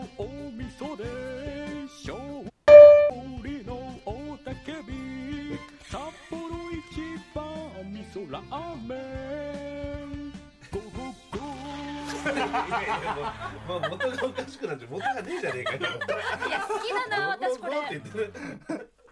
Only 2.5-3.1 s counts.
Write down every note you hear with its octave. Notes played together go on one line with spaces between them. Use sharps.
D5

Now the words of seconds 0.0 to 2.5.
お味噌で勝